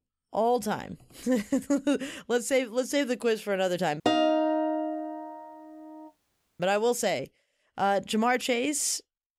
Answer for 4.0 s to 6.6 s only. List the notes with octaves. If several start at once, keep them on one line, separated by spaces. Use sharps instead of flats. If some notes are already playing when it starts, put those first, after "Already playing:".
D#4 F5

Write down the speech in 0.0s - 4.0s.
all time. let's save let's save the quiz for another time.